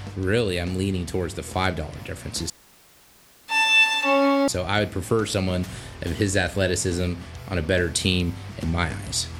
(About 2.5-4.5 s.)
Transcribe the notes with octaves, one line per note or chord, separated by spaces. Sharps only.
A5
C#4